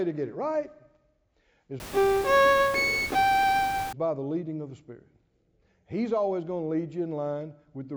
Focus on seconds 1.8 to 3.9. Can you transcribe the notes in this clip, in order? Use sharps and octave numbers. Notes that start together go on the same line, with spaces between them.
G4
C#5
C#7
G5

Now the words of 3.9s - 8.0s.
by the leading of the Spirit. He's always going to lead you in line with the